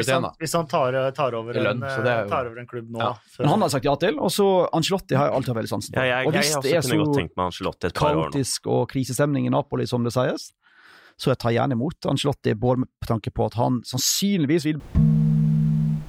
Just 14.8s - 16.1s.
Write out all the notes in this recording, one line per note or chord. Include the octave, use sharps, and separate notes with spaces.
D#3 A3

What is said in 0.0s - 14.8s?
ut igjen, da. hvis han tar, tar, over lønn, en, eh, jo- tar over en klubb nå. Ja. Men han har sagt ja til, og så Ancelotti har jeg alltid hatt veldig sansen for. Og hvis det er kunne godt så tenkt meg Angelotti et par år nå. kaotisk og krisestemning i Napoli, som det sies, så jeg tar gjerne imot Ancelotti, både på tanke på at han sannsynligvis vil